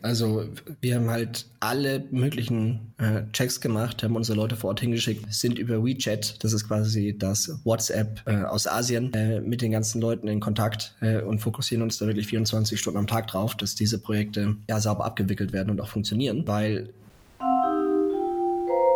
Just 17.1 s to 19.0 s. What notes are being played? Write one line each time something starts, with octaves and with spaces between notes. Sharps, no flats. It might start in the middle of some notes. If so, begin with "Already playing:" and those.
C4 F5 F#5 E6
D#4 G4
F4 G5
B4 C5 F5 A#5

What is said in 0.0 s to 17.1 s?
Also wir haben halt alle möglichen äh, Checks gemacht, haben unsere Leute vor Ort hingeschickt, sind über WeChat, das ist quasi das WhatsApp äh, aus Asien, äh, mit den ganzen Leuten in Kontakt äh, und fokussieren uns da wirklich 24 Stunden am Tag drauf, dass diese Projekte ja sauber abgewickelt werden und auch funktionieren, weil